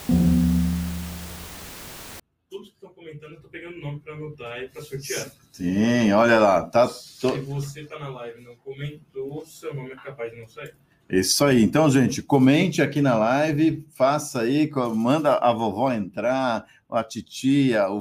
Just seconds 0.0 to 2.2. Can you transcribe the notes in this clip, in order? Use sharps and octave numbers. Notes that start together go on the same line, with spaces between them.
D#2 F3 B3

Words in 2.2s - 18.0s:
todos que estão comentando, eu tô pegando o nome pra anotar e pra sortear. Sim, olha lá, tá. to- Se você tá na live e não comentou, seu nome é capaz de não sair. Isso aí. Então, gente, comente aqui na live, faça aí, manda a vovó entrar, a titia, o